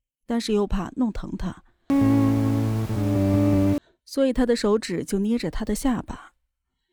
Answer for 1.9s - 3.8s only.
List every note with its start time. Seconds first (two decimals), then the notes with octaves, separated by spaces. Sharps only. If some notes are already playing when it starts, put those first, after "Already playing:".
Already playing: C#4
2.01 A2
2.89 A2
2.96 G#2 D4
3.15 G2
3.33 G#2
3.53 G2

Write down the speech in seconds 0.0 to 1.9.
但是又怕弄疼她，